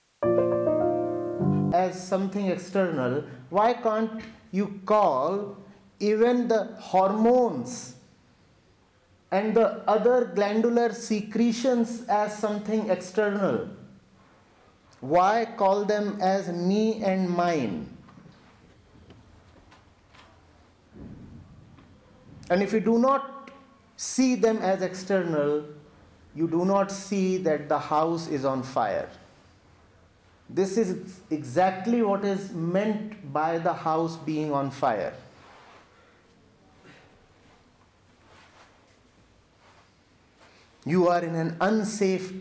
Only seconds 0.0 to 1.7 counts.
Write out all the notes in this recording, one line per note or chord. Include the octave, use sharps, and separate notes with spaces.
A#2 F3 D5
C5
D5
D#4 D#5
F4 F5
G2 D3 G3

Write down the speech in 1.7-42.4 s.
as something external, why can't you call even the hormones and the other glandular secretions as something external? Why call them as me and mine? And if you do not see them as external, you do not see that the house is on fire. This is exactly what is meant by the house being on fire. You are in an unsafe